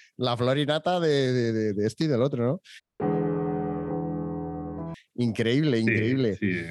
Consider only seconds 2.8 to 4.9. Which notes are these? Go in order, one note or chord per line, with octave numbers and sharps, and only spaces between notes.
E1 E2 D3 G#3
E1 E2 D3 G#3
E3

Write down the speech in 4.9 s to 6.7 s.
Increíble, Sí, increíble. Sí,